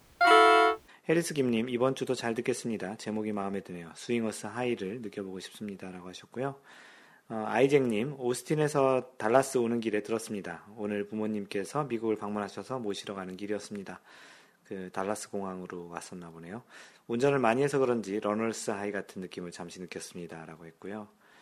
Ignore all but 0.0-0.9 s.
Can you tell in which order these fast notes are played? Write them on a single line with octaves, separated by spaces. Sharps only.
F5 F#4 E4 A4